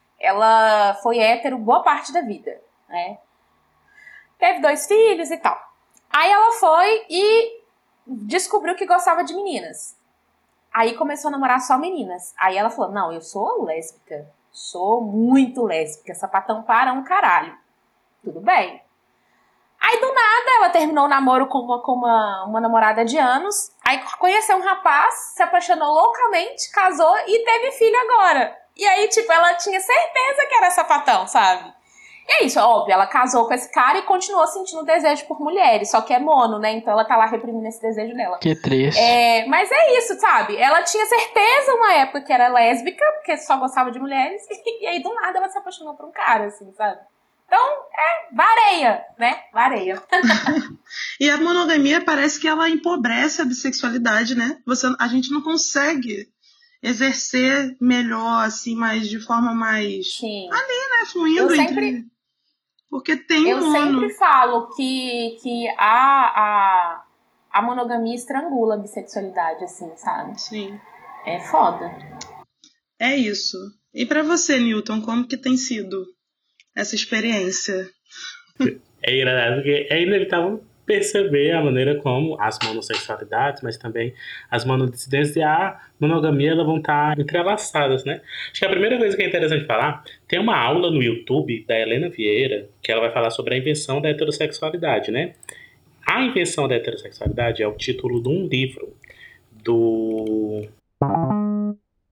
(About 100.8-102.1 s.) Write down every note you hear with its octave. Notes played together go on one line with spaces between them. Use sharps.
C#3
G2
E3
C3
G#3